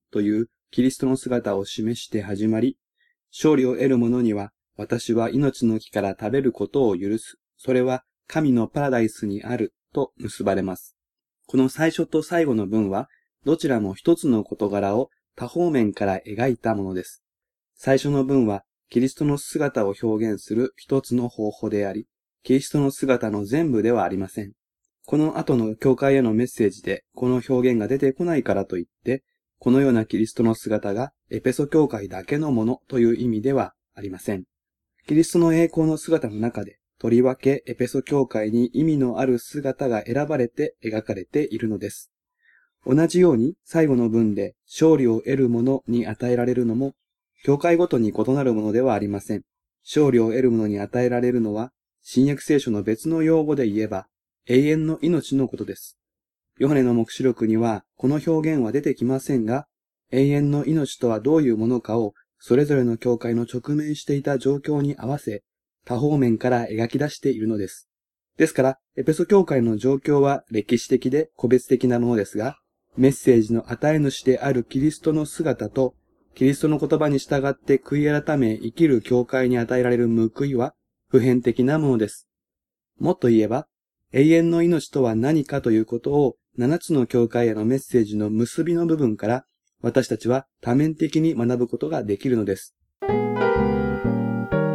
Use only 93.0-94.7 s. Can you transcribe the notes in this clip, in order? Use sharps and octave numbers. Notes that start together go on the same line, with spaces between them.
G4
A#2 G#3 B3 G#4
B4
G4 A#4
C#2 B2 G#3 B3
A#2 G3 A#3 C#4
D#3 G3 A#4 C#5